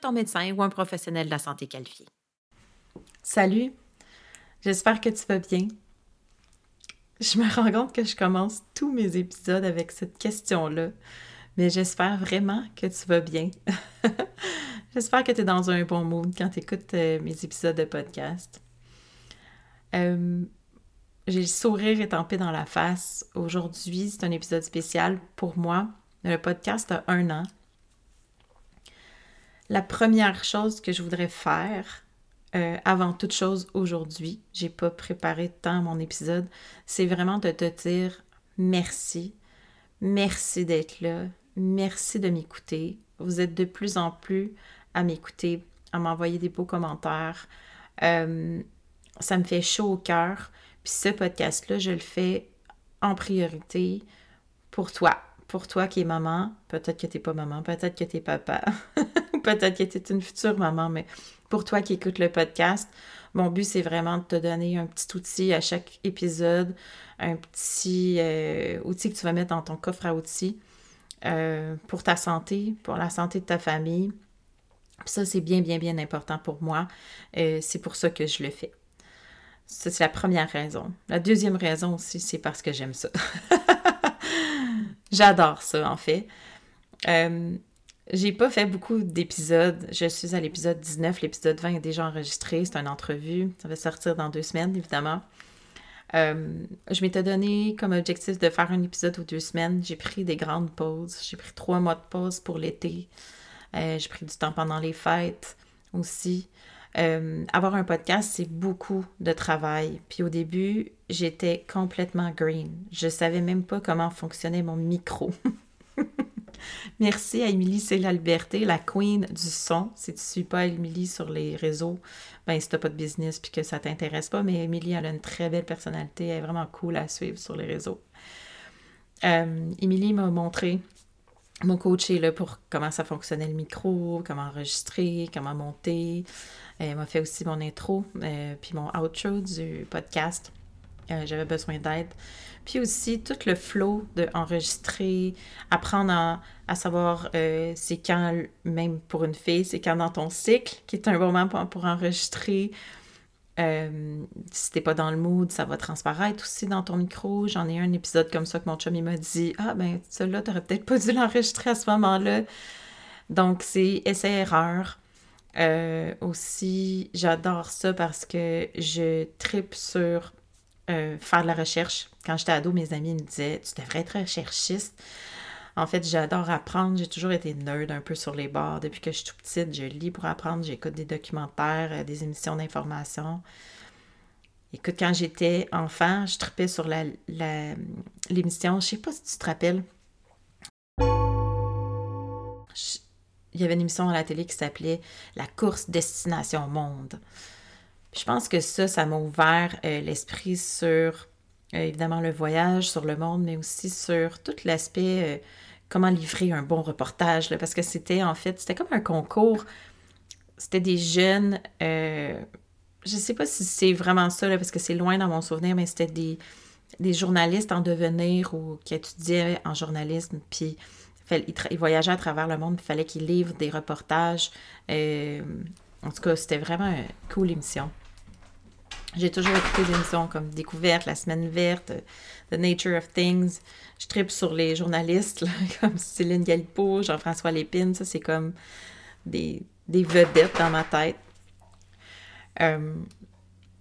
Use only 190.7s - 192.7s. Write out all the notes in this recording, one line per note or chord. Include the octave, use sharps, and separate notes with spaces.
A1 G#2 C#4 B4 A5 C#6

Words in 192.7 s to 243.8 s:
il y avait une émission à la télé qui s'appelait La course Destination Monde. je pense que ça, ça m'a ouvert euh, l'esprit sur évidemment le voyage, sur le monde, mais aussi sur tout l'aspect euh, comment livrer un bon reportage. parce que c'était en fait, c'était comme un concours. C'était des jeunes je sais pas si c'est vraiment ça, parce que c'est loin dans mon souvenir, mais c'était des, des journalistes en devenir ou qui étudiaient en journalisme, puis ils, voyageaient à travers le monde, il fallait qu'ils livrent des reportages. Euh, en tout cas, c'était vraiment une cool émission. J'ai toujours écouté des émissions comme Découverte, La Semaine Verte, The Nature of Things. Je tripe sur les journalistes, comme Céline Galipo, Jean-François Lépine. Ça, c'est comme des, vedettes dans ma tête. Euh,